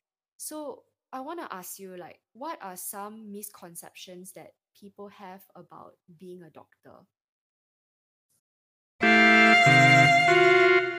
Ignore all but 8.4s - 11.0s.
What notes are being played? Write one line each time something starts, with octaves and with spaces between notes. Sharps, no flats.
A3 E4 G4 F5
C3 D#3
F4 F#4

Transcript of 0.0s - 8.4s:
So I want to ask you, like, what are some misconceptions that people have about being a doctor?